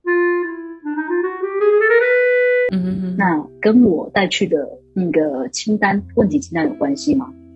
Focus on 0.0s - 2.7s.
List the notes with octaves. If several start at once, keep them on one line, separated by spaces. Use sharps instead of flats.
F4
E4
D4
D#4
F4
F#4
G4
G#4
G#4
A4
A#4
B4